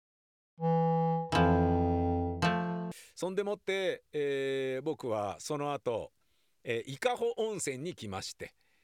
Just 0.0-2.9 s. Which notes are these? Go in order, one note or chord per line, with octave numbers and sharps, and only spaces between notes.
E3
F2 E3 F3
F3 A3